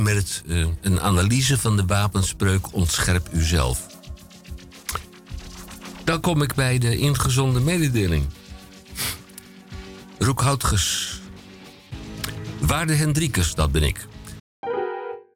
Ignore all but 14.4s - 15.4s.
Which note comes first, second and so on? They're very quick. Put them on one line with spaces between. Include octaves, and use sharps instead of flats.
G5 A#4 B4 G#4 F#4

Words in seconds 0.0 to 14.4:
met uh, een analyse van de wapenspreuk Ontscherp uzelf? Dan kom ik bij de ingezonde mededeling. Roekhoutges. Waarde Hendrikus, dat ben ik.